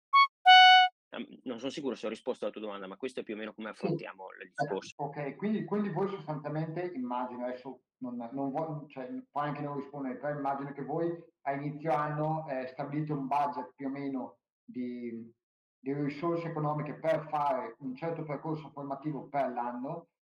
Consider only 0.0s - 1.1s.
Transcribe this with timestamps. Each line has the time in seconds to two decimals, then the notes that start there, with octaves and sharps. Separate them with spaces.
0.13 C#6
0.46 F#5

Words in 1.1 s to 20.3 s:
non sono sicuro se ho risposto alla tua domanda, ma questo è più o meno come affrontiamo sì. il discorso. Ok, quindi, quindi, voi sostanzialmente immagino, adesso non, non vuoi, cioè, puoi anche non rispondere, però immagino che voi a inizio anno eh, stabilite un budget più o meno di, di, risorse economiche per fare un certo percorso formativo per l'anno,